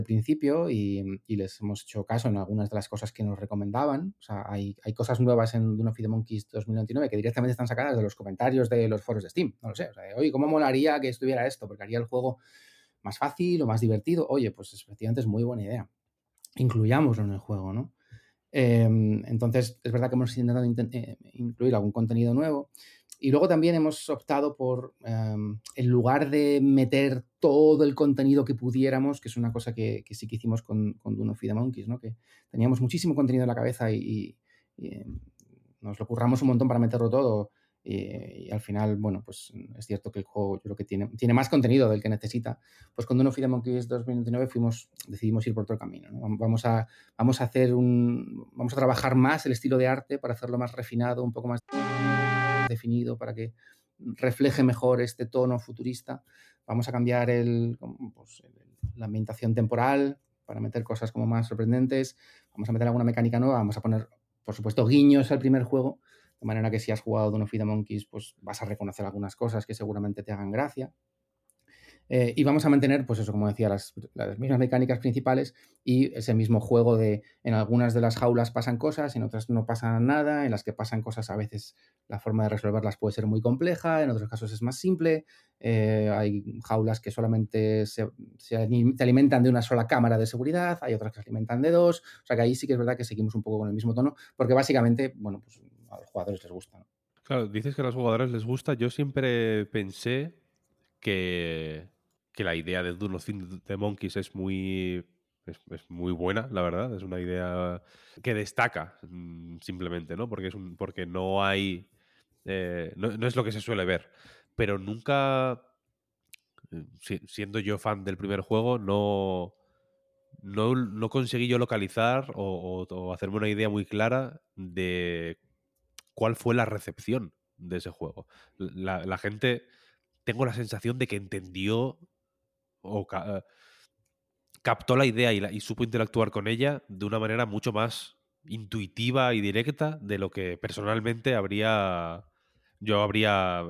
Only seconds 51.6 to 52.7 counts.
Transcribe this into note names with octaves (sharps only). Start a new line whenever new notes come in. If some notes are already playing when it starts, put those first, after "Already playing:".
B2 G#3 C#4 G4 G#4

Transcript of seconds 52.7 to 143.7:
definido, para que refleje mejor este tono futurista. Vamos a cambiar el, pues, la ambientación temporal para meter cosas como más sorprendentes. Vamos a meter alguna mecánica nueva. Vamos a poner, por supuesto, guiños al primer juego de manera que si has jugado Dawn of the Monkeys, pues vas a reconocer algunas cosas que seguramente te hagan gracia. Eh, y vamos a mantener, pues eso, como decía, las, mismas mecánicas principales y ese mismo juego de en algunas de las jaulas pasan cosas, en otras no pasa nada, en las que pasan cosas a veces la forma de resolverlas puede ser muy compleja, en otros casos es más simple, eh, hay jaulas que solamente se, se, alimentan de una sola cámara de seguridad, hay otras que se alimentan de dos, o sea que ahí sí que es verdad que seguimos un poco con el mismo tono, porque básicamente, bueno, pues a los jugadores les gusta. Claro, dices que a los jugadores les gusta, yo siempre pensé que que la idea de Dune of the Monkeys es muy, es, muy buena, la verdad. Es una idea que destaca mm, simplemente, ¿no? Porque, es un, porque no hay... Eh, no, es lo que se suele ver. Pero nunca, eh, siendo yo fan del primer juego, no, no, conseguí yo localizar o, hacerme una idea muy clara de cuál fue la recepción de ese juego. La gente, tengo la sensación de que entendió o eh, captó la idea y, supo interactuar con ella de una manera mucho más intuitiva y directa de lo que personalmente habría yo habría